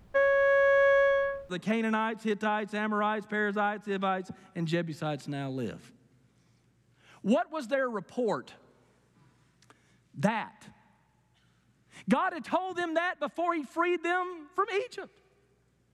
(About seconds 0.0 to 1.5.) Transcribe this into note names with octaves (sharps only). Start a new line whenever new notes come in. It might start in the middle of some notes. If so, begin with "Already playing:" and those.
C#5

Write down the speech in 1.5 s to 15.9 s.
the Canaanites, Hittites, Amorites, Perizzites, Hivites, and Jebusites now live. What was their report? That. God had told them that before He freed them from Egypt.